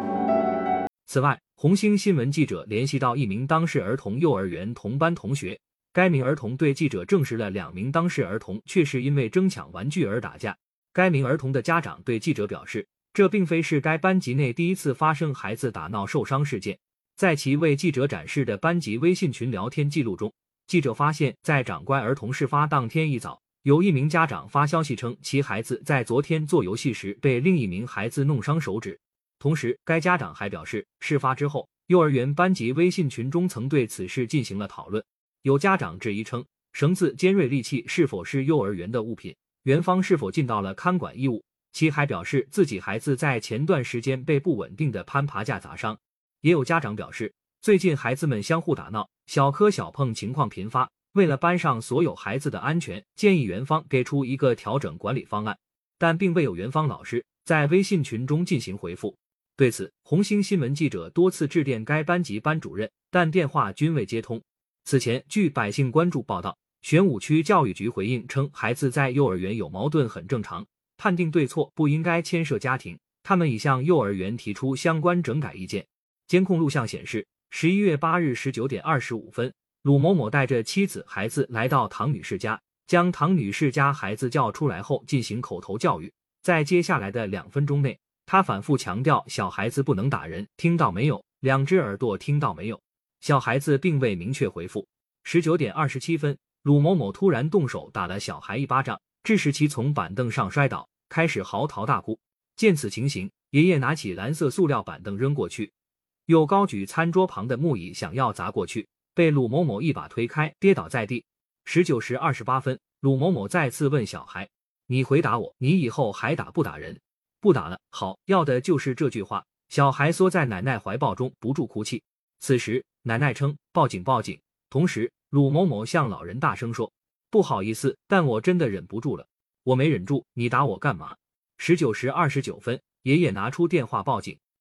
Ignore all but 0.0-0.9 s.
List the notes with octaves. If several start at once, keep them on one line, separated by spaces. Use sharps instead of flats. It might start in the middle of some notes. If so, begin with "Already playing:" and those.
Already playing: G2 F#3 A3 C#4 G5
F#5
E5
F#5
G5
F#5